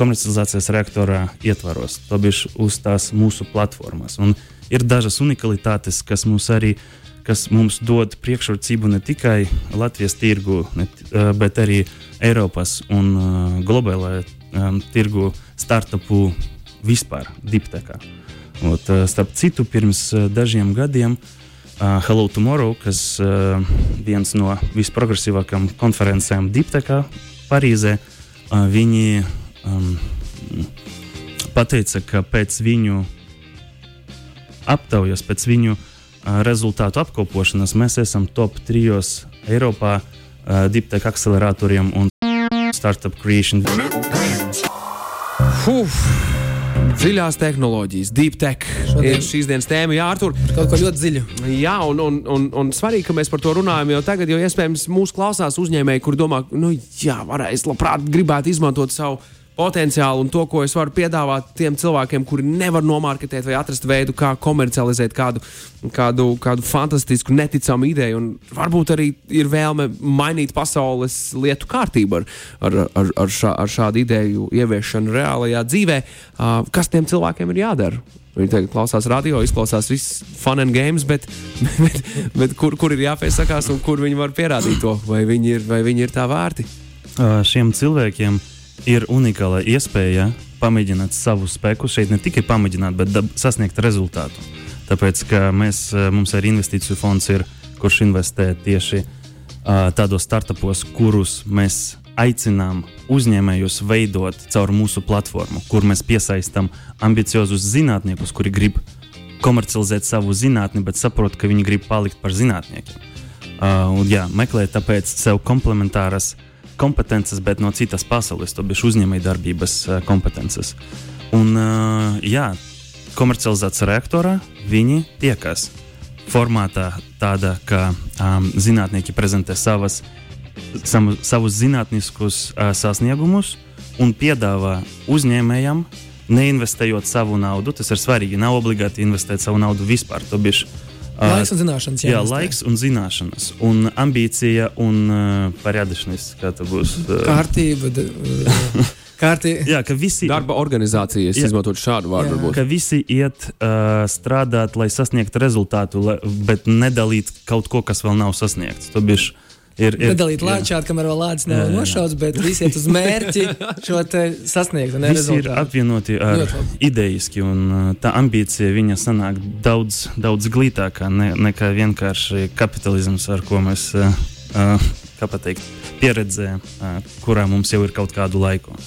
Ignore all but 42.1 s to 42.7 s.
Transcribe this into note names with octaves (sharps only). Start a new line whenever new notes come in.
A#3
A#3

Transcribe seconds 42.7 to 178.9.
startup creation. Uf! Dziļās tehnoloģijas, deep tech Šodien. ir šīs dienas tēma. Jā, Artur. Kaut ko ļoti dziļu. Jā, un, un, un, un svarīgi, ka mēs par to runājam jau tagad, jo iespējams mūsu klausās uzņēmēji, kur domā, nu jā, varēs labprāt gribētu izmantot savu potenciālu un to, ko es varu piedāvāt tiem cilvēkiem, kuri nevar nomārketēt vai atrast veidu, kā komercializēt kādu, kādu, kādu fantastisku, neticamu ideju. Un varbūt arī ir vēlme mainīt pasaules lietu kārtību ar, ar, ar, ar, šā, ar šādu ideju ieviešanu reālajā dzīvē. Kas tiem cilvēkiem ir jādara? Viņi tagad klausās radio, izklausās viss fun and games, bet, bet, bet kur, kur ir jāpiesakās un kur viņi var pierādīt to, vai viņi ir, vai viņi ir tā vērti? Šiem cilvēkiem uh, ir unikāla iespēja pamēģināt savu spēku. Šeit ne tikai pamēģināt, bet sasniegt rezultātu. Tāpēc, mēs, eh, mums arī investīciju fonds ir, kurš investē tieši uh, tādos startupos, kurus mēs aicinām uzņēmējus veidot caur mūsu platformu, kur mēs piesaistām ambiciozus zinātniekus, kuri grib komercializēt savu zinātni, bet saprot, ka viņi grib palikt par zinātniekiem. Uh, un, jā, meklēt tāpēc sev komplementāras uh, kompetences, bet no citas pasaules, to bija uzņēmējdarbības kompetences. Un, jā, komercializācijas reaktorā viņi tiekas formātā, tāda, ka um, zinātnieki prezentē savas, samu, savus zinātniskus uh, sasniegumus un piedāvā uzņēmējam, neinvestējot savu naudu. Tas ir svarīgi. Nav obligāti investēt savu naudu vispār. To bija Laiks un zināšanas. Jā, jā laiks un zināšanas. Un ambīcija un uh, parādīšanās, kā tas būs. Uh, Kārtība. Uh, Kārtī... Jā, ka visi darba organizācijas izmantot šādu vārdu. Jā. Ka visi iet uh, strādāt, lai sasniegtu rezultātu, lai, bet nedalīt kaut ko, kas vēl nav sasniegts. To bišķi ir, ir nedalīt lāčāt, kamēr vēl lācis nav nošauts, bet visi iet uz mērķi šo sasniegt. Visi ir apvienoti ar idejiski, un uh, tā ambīcija viņa sanāk daudz, daudz glītākā ne, nekā vienkārši kapitālisms, ar ko mēs, uh, uh, kā pateikt, pieredzējām, kurā mums jau ir kaut kādu laiku.